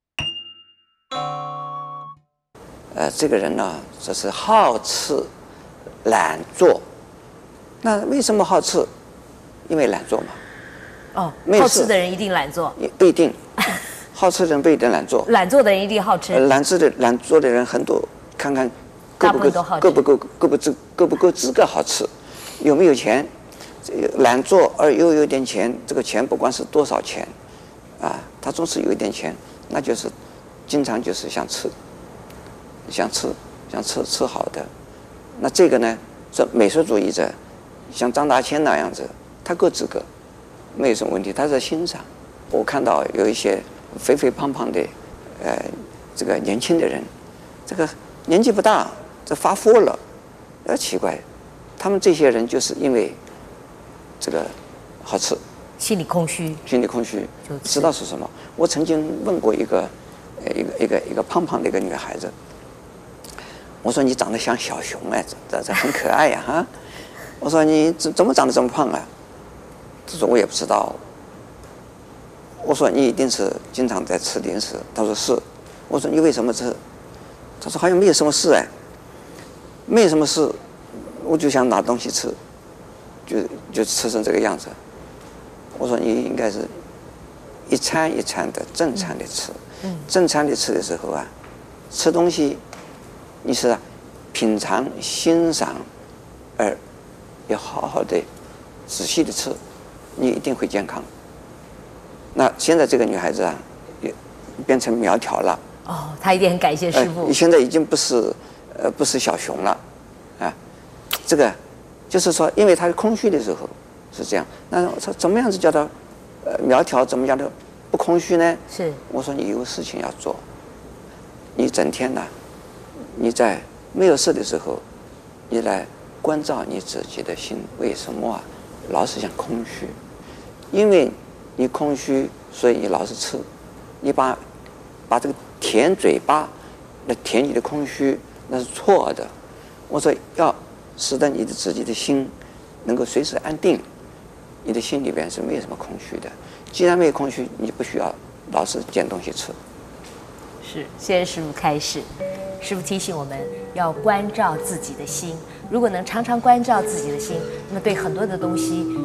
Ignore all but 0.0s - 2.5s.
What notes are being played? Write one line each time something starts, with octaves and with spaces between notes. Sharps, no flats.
F7
D3 C4 C#6